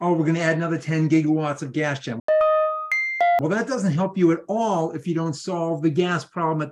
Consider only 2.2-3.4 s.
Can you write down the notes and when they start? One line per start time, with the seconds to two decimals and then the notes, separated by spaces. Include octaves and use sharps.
2.28 D#5
2.41 D#6
2.92 C7
3.21 F5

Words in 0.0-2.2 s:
Oh, we're going to add another 10 gigawatts of gas gen.